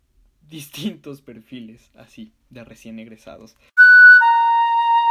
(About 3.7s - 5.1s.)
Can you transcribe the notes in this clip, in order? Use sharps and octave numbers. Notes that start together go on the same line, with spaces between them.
F#6
A#5